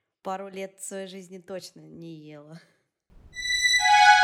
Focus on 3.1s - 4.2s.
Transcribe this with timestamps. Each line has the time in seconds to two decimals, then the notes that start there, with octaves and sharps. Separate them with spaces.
3.32 B6
3.78 F#5 G#5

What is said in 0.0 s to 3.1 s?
пару лет своей жизни точно не ела.